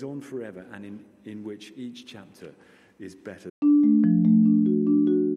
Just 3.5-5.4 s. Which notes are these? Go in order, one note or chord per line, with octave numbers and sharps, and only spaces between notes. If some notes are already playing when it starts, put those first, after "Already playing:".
D4
A3
F3
A3
D4
F#4
D4
F#4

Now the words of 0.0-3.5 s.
on forever, and in, in which each chapter is better